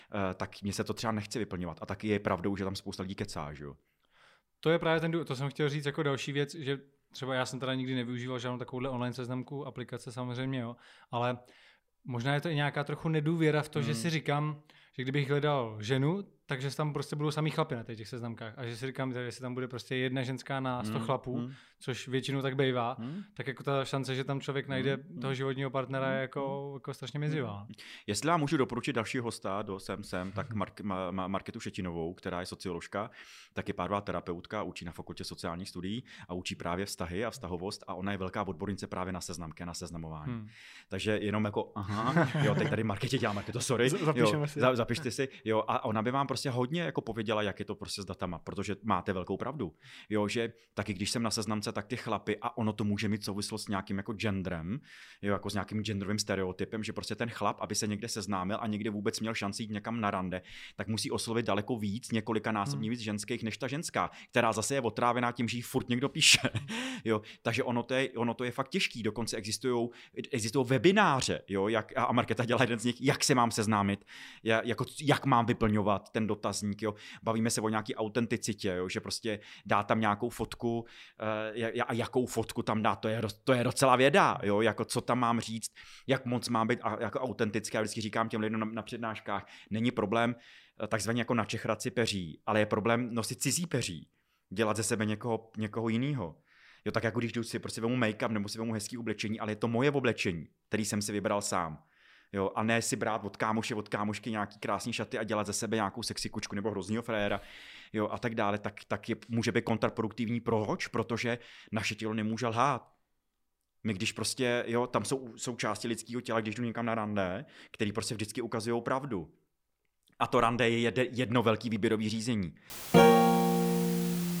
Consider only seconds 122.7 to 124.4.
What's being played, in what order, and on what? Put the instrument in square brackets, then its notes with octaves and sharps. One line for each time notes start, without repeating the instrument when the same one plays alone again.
[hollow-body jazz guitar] F3 C#5 [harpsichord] A#3 A#4 G5